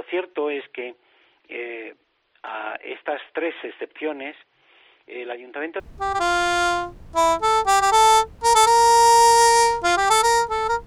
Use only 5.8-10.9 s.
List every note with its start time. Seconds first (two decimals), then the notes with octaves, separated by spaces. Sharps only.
6.00 G4
6.14 G4
6.20 F4
7.16 E4
7.42 A4
7.67 G4
7.81 G4
7.92 A4
8.44 A#4
8.55 A4
8.67 A#4
9.84 F4
9.97 G4
10.10 A4
10.23 A#4
10.50 A4
10.69 A#4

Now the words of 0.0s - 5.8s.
cierto es que eh, a estas tres excepciones, el Ayuntamiento